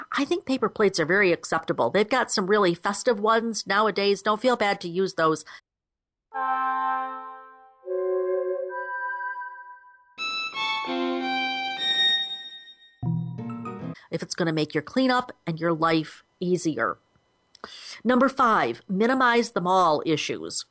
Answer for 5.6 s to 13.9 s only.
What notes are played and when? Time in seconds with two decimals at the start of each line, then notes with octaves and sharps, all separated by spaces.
6.34 C4 A4 G5
7.84 F#4 C5 C#5
8.69 B5 G6
10.18 E6
10.54 A5 C#6
10.87 C4 F4
11.23 G5
11.79 A#6
13.03 B2 E3
13.38 A#2 A4
13.50 E6
13.65 G3 F#4 A#4 D#6
13.79 B2 E3 C4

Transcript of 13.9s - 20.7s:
if it's going to make your cleanup and your life easier. Number five, minimize the mall issues.